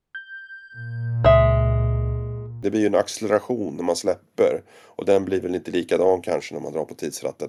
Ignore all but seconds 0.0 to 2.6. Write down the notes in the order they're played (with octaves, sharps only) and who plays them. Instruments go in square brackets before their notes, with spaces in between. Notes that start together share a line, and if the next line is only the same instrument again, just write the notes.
[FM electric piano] G6
[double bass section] A#2
[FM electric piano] C#2 [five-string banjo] G#3 E5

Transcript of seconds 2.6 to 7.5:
Det blir ju en acceleration när man släpper. Och den blir väl inte likadan kanske när man drar på tidsratten.